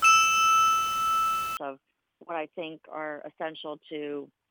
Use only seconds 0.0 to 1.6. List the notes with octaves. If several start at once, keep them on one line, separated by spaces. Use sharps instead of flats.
E6 E7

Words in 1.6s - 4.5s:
of what I think are essential to